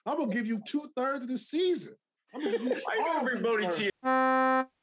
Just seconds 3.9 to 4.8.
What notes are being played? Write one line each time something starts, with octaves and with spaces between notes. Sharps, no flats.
C4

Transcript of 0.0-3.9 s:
I'm gonna give you two thirds of the season. I'm gonna give you Why you gotta bring Boney T